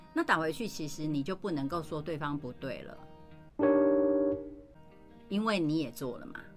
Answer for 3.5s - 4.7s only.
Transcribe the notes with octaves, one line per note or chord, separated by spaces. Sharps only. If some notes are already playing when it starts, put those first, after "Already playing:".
D4 D#4 G4 A#4 C#5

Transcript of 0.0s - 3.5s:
那打回去，其实你就不能够说对方不对了，